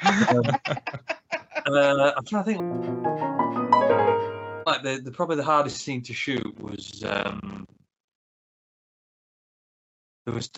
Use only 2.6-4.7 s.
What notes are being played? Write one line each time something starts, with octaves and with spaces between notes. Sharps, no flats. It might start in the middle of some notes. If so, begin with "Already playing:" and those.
Already playing: F3
B2
B2
D#3 G#5
C#4 A#5
A#2 B5
B3 D#6
G#3 B5
C#5
G#2 A#4
G#4
A#4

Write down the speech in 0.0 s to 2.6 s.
Um, uh, I'm trying to think.